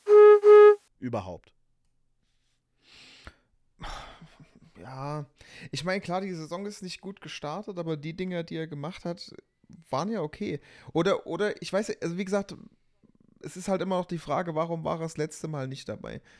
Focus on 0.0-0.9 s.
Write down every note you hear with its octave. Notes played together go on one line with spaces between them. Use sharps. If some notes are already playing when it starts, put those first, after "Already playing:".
G#4
G#4